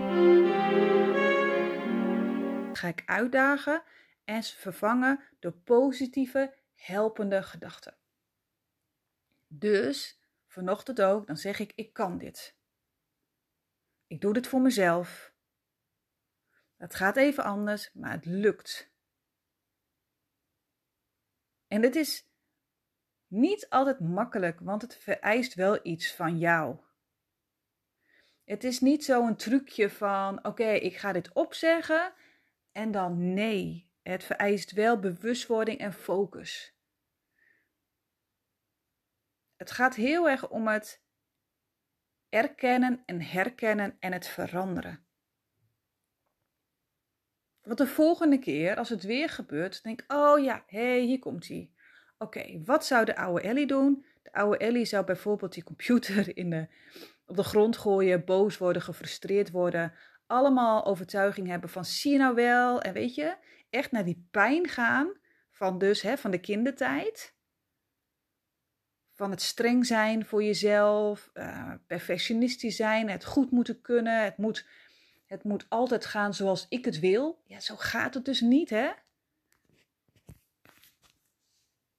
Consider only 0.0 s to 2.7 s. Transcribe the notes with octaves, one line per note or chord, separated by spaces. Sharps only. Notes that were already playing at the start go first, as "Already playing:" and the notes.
Already playing: G3 C4
F4
F3 G#3 C4 G4
F3 G#3 C#4 C#5
F4
G3 A#3 C#4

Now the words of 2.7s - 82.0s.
ga ik uitdagen en vervangen door positieve, helpende gedachten. Dus vanochtend ook, dan zeg ik: Ik kan dit. Ik doe dit voor mezelf. Het gaat even anders, maar het lukt. En dit is niet altijd makkelijk, want het vereist wel iets van jou. Het is niet zo'n trucje van: oké, ik ga dit opzeggen en dan nee. Het vereist wel bewustwording en focus. Het gaat heel erg om het erkennen en herkennen en het veranderen. Want de volgende keer, als het weer gebeurt, denk ik: oh ja, hé, hey, hier komt hij. Oké, wat zou de oude Ellie doen? De oude Ellie zou bijvoorbeeld die computer in de, op de grond gooien, boos worden, gefrustreerd worden. Allemaal overtuiging hebben van zie nou wel. En weet je, echt naar die pijn gaan van dus hè, van de kindertijd. Van het streng zijn voor jezelf, uh, perfectionistisch zijn, het goed moeten kunnen. Het moet, het moet altijd gaan zoals ik het wil. Ja, zo gaat het dus niet hè.